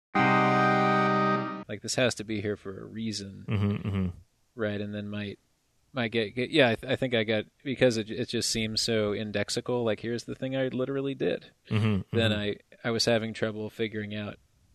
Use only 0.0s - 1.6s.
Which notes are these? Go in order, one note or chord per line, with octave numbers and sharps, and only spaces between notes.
C3 G3 G#3 D#4 F#5 G5